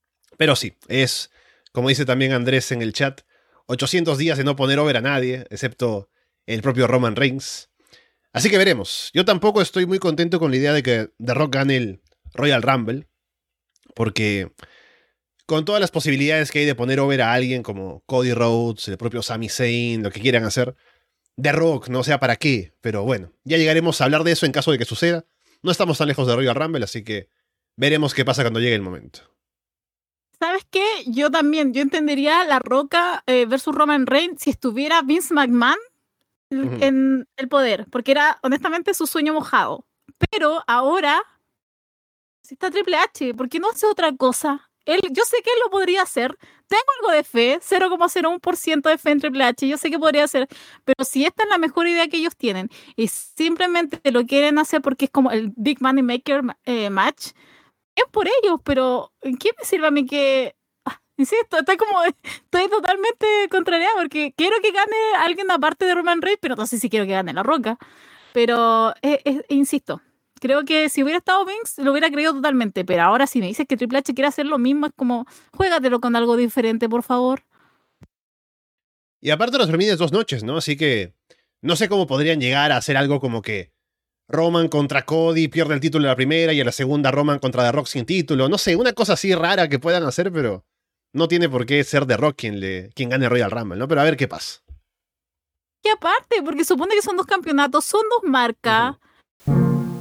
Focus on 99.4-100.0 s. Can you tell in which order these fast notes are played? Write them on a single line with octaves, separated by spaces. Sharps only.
C#3 A#3 F3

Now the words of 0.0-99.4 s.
Pero sí, es, como dice también Andrés en el chat, 800 días de no poner over a nadie, excepto el propio Roman Reigns. Así que veremos. Yo tampoco estoy muy contento con la idea de que The Rock gane el Royal Rumble. Porque con todas las posibilidades que hay de poner over a alguien como Cody Rhodes, el propio Sami Zayn, lo que quieran hacer, The Rock, no sé para qué. Pero bueno, ya llegaremos a hablar de eso en caso de que suceda. No estamos tan lejos de Royal Rumble, así que veremos qué pasa cuando llegue el momento. ¿Sabes qué? Yo también, yo entendería La Roca eh, versus Roman Reigns si estuviera Vince McMahon en el poder, porque era honestamente su sueño mojado. Pero ahora, si está Triple H, ¿por qué no hace otra cosa? Él, yo sé que él lo podría hacer. Tengo algo de fe, 0,01% de fe en Triple H. Yo sé que podría hacer, pero si esta es la mejor idea que ellos tienen y simplemente lo quieren hacer porque es como el Big Money Maker eh, match, es por ellos, pero ¿qué me sirve a mí que Insisto, está como, estoy totalmente contrariada porque quiero que gane alguien aparte de Roman Reigns, pero no sé si quiero que gane La Roca. Pero, eh, eh, insisto, creo que si hubiera estado Vince, lo hubiera creído totalmente. Pero ahora si me dices que Triple H quiere hacer lo mismo, es como, juégatelo con algo diferente, por favor. Y aparte los termines dos noches, ¿no? Así que no sé cómo podrían llegar a hacer algo como que Roman contra Cody pierde el título en la primera y en la segunda Roman contra The Rock sin título. No sé, una cosa así rara que puedan hacer, pero no tiene por qué ser The Rock quien, le, quien gane Royal Rumble, ¿no? Pero a ver qué pasa. Y aparte, porque supone que son dos campeonatos, son dos marcas.